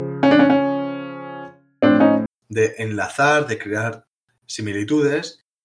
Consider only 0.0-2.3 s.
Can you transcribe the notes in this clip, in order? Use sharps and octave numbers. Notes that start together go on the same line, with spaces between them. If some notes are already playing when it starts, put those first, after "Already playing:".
Already playing: C#3 F3
C#4
D4
C#4
C#4
A2 F3 C4 D4
C#4 D#4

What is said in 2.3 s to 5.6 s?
de enlazar, de crear similitudes